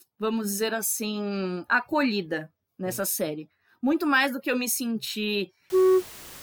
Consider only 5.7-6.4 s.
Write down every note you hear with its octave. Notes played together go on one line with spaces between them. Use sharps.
F#4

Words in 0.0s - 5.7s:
vamos dizer assim, acolhida nessa série. Muito mais do que eu me senti